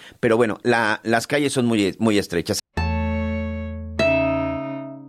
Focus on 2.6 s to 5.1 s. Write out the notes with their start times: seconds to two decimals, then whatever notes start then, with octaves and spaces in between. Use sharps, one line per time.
2.77 E2 A3 C#5 A5
3.99 C#3 D#4 E5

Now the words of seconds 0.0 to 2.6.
pero bueno, las calles son muy, estrechas.